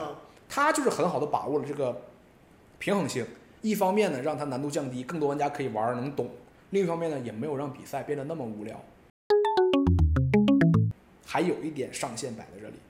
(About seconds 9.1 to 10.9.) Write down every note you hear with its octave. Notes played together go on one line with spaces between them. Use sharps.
G#4
A5
F#4
C#4
F2
D#2
C3
G#3
C#4
E3
A2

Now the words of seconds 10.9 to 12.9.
还有一点上限摆在这里，